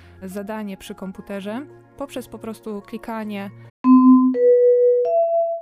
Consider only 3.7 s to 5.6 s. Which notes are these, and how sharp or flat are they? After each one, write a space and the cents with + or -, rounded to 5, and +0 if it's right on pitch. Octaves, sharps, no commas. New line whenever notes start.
C4 -35
B4 -15
E5 +30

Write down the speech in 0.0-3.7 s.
zadanie przy komputerze poprzez po prostu klikanie